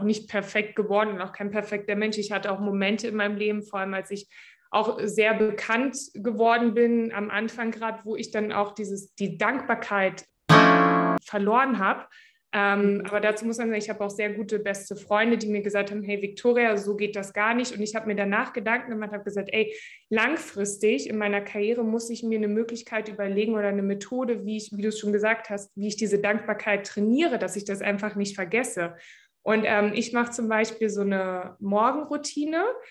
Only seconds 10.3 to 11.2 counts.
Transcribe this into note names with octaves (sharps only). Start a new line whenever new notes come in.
F3 A3 C#4 D4 E4 D#5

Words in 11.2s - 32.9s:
verloren habe. Ähm, mhm. aber dazu muss man sagen, ich habe auch sehr gute beste Freunde, die mir gesagt haben, hey Victoria, so geht das gar nicht. Und ich habe mir danach Gedanken gemacht, habe gesagt, ey, langfristig in meiner Karriere muss ich mir eine Möglichkeit überlegen oder eine Methode, wie ich, wie du es schon gesagt hast, wie ich diese Dankbarkeit trainiere, dass ich das einfach nicht vergesse. Und ähm, ich mache zum Beispiel so eine Morgenroutine